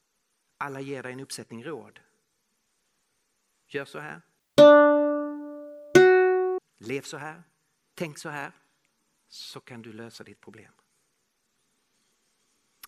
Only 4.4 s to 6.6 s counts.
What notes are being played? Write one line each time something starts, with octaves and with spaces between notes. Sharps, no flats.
D4
F#4